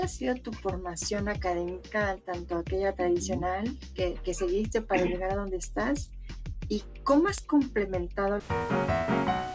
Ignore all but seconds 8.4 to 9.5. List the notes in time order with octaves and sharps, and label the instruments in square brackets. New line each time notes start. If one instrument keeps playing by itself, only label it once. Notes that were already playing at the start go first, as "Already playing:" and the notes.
[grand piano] E2 A#4
C#3 F#3 A#3 C#4
E2 E5
C#3 F#3 A#3 C#4
B1 F#5